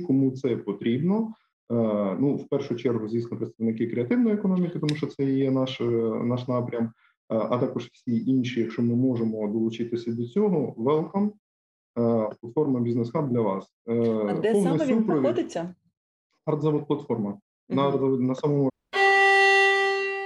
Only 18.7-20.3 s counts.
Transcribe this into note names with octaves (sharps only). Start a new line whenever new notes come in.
G4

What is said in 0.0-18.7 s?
кому це потрібно. Е, ну, в першу чергу, звісно, представники креативної економіки, тому що це є наш наш напрям, е, а також всі інші, якщо ми можемо долучитися до цього, welcome. Платформа бізнес хаб для вас. А де саме він знаходиться? Артзавод платформа. На на самому